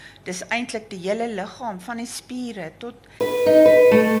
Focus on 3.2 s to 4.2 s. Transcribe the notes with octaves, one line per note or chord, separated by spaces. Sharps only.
B4
D#4
B4
A3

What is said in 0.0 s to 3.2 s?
dis eintlik die hele liggaam van die spiere tot